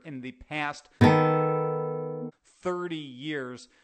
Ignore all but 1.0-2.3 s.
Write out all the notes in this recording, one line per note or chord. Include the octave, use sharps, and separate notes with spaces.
D#3 B3 A4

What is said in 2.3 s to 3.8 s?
30 years